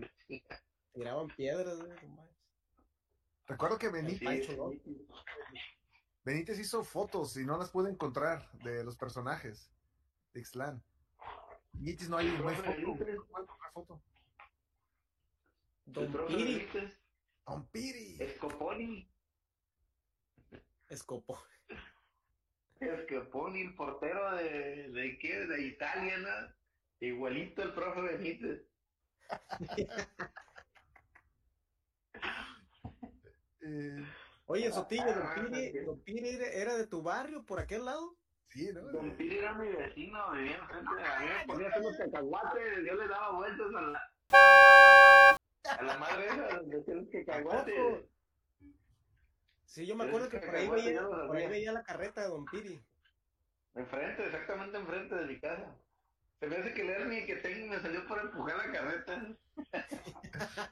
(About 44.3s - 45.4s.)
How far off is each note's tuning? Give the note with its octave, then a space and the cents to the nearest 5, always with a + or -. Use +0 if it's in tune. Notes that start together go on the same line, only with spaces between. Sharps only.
C#5 +0 G5 +20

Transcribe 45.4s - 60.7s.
a la madre de hacer los cacahuates. Sí, yo me acuerdo que por ahí, veía, por ahí veía la carreta de Don Piri. Enfrente, exactamente enfrente de mi casa. Se me hace que el hernia que tengo me salió por empujar la carreta.